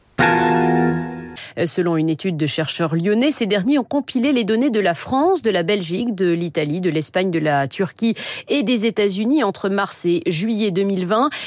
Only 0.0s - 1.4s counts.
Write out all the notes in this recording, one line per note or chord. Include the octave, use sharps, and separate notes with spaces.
E2 F4 F#4 A#4 G#5 A5